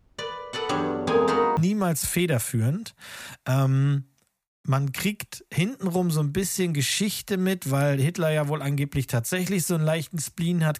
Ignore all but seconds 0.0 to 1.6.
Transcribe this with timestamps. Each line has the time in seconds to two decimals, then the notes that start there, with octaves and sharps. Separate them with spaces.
0.18 B4 D5
0.53 A4 B4 D5 F#5
0.69 E2 G2 F#3 G3 D4
1.07 F2 G#3 A#3 G#5
1.28 D#4 F4 F#4 A#4 B4